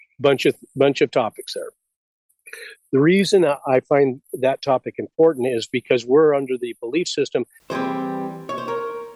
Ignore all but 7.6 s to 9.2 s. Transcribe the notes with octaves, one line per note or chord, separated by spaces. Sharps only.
E3 G3 C4 G#4 C5
C#5
C5
A#4 C#5